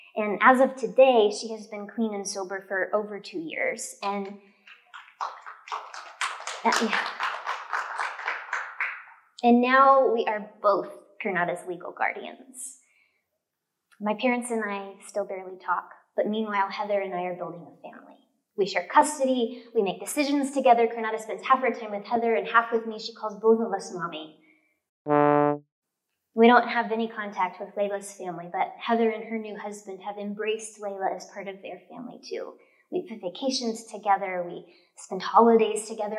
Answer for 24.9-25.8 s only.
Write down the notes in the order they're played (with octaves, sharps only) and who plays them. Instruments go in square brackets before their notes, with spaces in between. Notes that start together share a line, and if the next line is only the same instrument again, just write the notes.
[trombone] D3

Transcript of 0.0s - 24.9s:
And as of today, she has been clean and sober for over two years. And uh, yeah. And now we are both Karnata's legal guardians. My parents and I still barely talk, but meanwhile, Heather and I are building a family. We share custody, we make decisions together. Karnata spends half her time with Heather and half with me. She calls both of us mommy.